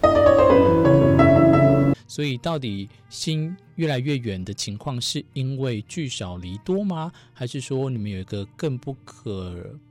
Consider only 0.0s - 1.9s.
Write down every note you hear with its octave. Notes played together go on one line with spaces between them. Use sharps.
D#5
D5
C#5
C5
F#2 B4
E3
C#3 C#5
F#2
F#2 E5
E3 E5
C#3 E5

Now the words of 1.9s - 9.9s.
所以，到底心越来越远的情况，是因为聚少离多吗？还是说你们有一个更不可